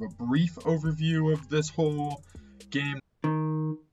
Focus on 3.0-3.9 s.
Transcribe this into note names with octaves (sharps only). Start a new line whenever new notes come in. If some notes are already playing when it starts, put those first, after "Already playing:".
D#3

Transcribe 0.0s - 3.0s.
a brief overview of this whole game,